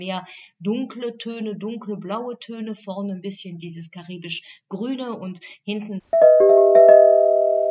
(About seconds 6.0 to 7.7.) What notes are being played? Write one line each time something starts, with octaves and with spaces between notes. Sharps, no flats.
E5
B4 D#5
G4
E5
G4
B4 E5
D#5